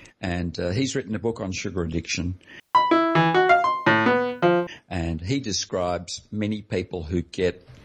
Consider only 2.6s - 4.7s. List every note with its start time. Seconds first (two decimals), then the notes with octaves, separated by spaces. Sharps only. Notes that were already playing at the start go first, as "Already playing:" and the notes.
2.75 B5
2.91 E4
3.15 E3
3.34 F#4
3.49 F5
3.64 C6
3.86 A2
4.06 B3
4.42 F3